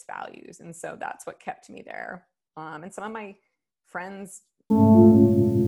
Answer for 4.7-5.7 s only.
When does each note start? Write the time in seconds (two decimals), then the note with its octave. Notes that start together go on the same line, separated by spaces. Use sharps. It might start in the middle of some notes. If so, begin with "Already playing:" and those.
Already playing: G#3 A3 C#4
4.78 G#2
4.94 F4
5.11 C#4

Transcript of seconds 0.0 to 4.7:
values. And so that's what kept me there. Um, and some of my friends,